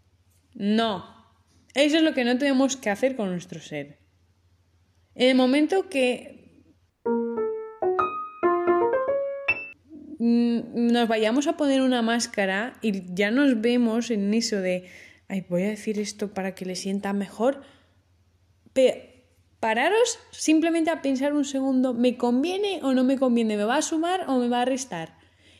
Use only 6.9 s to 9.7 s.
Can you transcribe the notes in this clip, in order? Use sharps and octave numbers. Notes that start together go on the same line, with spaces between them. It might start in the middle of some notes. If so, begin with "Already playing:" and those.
A#3
A4
F#4
D#6
F4
F4
A#4
C5
C#5
E7